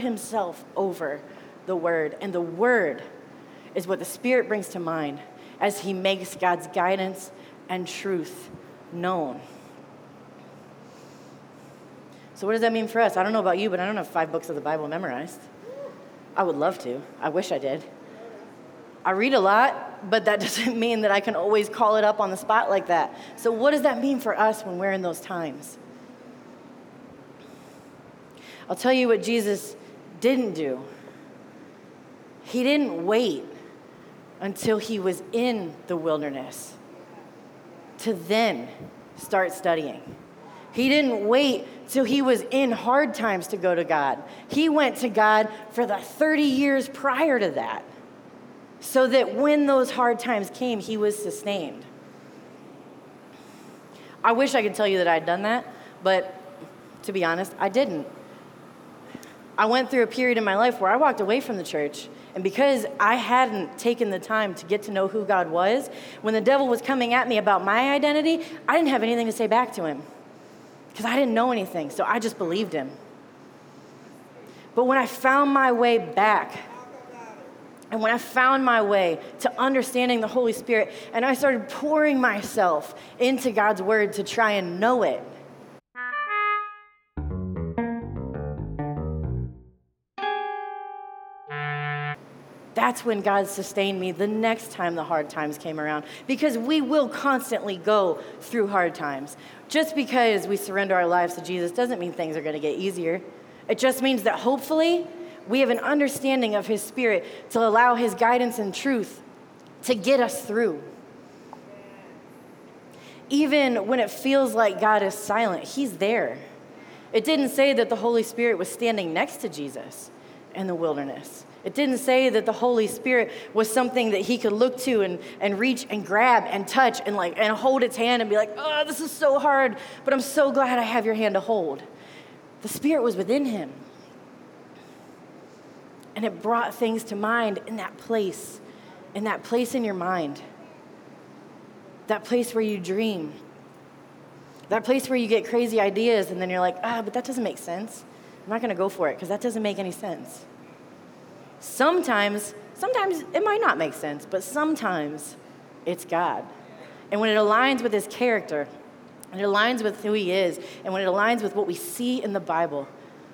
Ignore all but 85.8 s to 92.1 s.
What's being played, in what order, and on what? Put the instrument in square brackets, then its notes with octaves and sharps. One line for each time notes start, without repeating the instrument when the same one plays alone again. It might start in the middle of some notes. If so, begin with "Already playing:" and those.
[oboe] B3
D5
G#4
[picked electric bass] D2
F#2
E2
A#3
G1
C2
D2
G#1
D3
D#2
B1
[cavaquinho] G4 G#4
[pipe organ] D3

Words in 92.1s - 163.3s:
that's when God sustained me the next time the hard times came around. Because we will constantly go through hard times. Just because we surrender our lives to Jesus doesn't mean things are going to get easier. It just means that hopefully we have an understanding of His Spirit to allow His guidance and truth to get us through. Even when it feels like God is silent, He's there. It didn't say that the Holy Spirit was standing next to Jesus in the wilderness. It didn't say that the Holy Spirit was something that he could look to and, and reach and grab and touch and like and hold its hand and be like, oh, this is so hard, but I'm so glad I have your hand to hold. The Spirit was within him. And it brought things to mind in that place, in that place in your mind, that place where you dream, that place where you get crazy ideas and then you're like, ah, but that doesn't make sense. I'm not going to go for it because that doesn't make any sense. Sometimes, sometimes it might not make sense, but sometimes it's God. And when it aligns with his character, and it aligns with who he is, and when it aligns with what we see in the Bible,